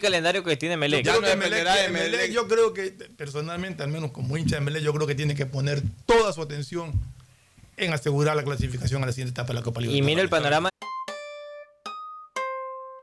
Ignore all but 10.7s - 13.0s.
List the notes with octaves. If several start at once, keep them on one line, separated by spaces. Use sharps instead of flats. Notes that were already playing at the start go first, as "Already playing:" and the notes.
C6
D5
D#6
C5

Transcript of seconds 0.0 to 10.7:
calendario que tiene Melec. Ya Yo no creo que dependerá Melec- de Melec. Melec, yo creo que personalmente, al menos como hincha de Melec, yo creo que tiene que poner toda su atención en asegurar la clasificación a la siguiente etapa de la Copa Y Libertadores. mira el panorama